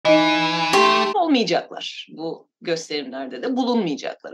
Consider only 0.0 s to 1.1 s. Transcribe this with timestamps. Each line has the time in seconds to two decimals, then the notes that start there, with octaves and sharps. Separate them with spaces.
0.05 E3 D#4 D#5
0.73 A3 G4 C6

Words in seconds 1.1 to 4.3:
olmayacaklar. Bu gösterimlerde de bulunmayacaklar